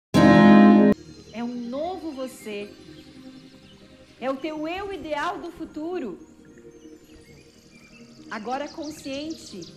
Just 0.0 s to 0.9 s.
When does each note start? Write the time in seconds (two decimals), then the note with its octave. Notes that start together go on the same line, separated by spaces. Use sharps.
0.14 G#3 C4 D4 D#4 F4